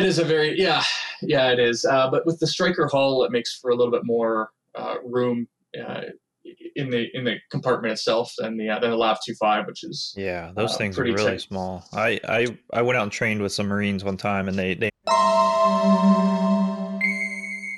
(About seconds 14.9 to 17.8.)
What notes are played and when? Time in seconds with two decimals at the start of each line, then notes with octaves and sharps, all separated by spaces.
15.07 G3 E5 A#5 C6
17.01 C7 C#7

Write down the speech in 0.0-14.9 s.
is a very yeah yeah it is. Uh, but with the Stryker hull, it makes for a little bit more room uh, in the in the compartment itself and the uh, the Lav two five, which is Yeah, those Uh, things are really tight. small. I, I I went out and trained with some Marines one time, and they they